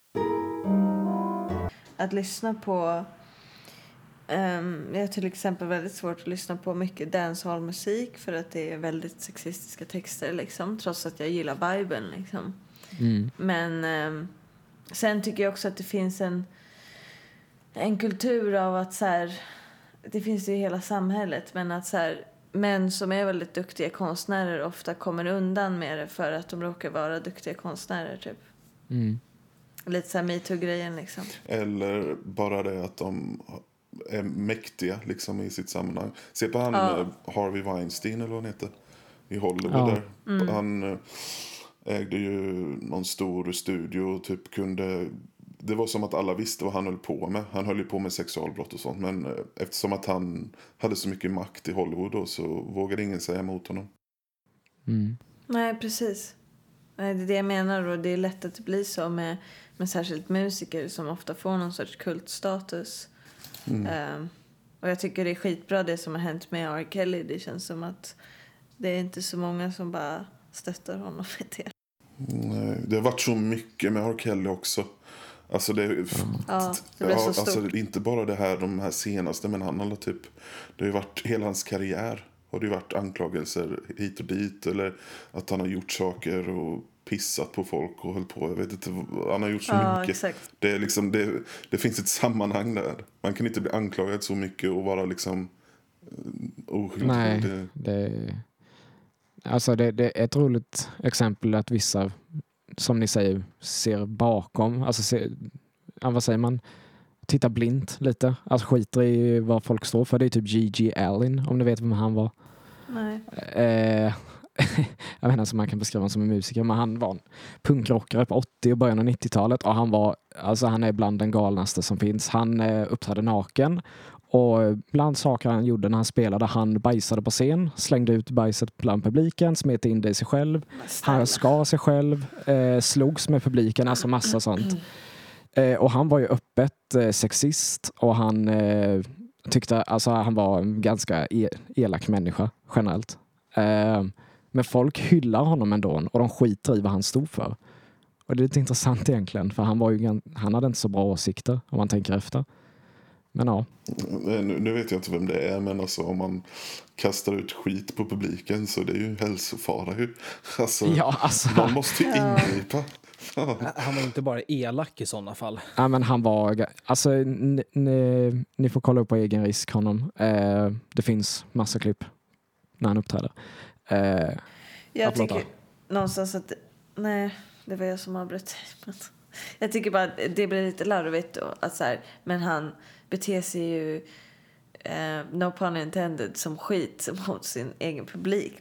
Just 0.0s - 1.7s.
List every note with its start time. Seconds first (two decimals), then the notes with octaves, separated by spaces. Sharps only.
0.15 E4 G#4 A#4
0.64 F3 G3 D#4
1.04 B3 E4 F4
1.49 F2 F#4 E5